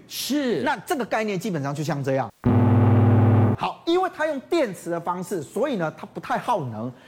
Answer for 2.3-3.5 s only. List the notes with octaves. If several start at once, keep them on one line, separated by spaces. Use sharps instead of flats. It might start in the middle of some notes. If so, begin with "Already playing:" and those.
G#2 B2